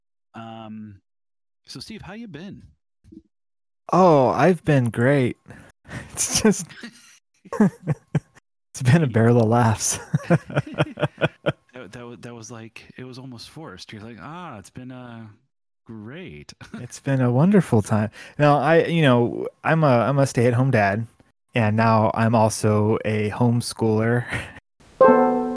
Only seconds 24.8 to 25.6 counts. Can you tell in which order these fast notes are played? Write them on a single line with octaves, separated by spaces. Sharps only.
C5 A4 B3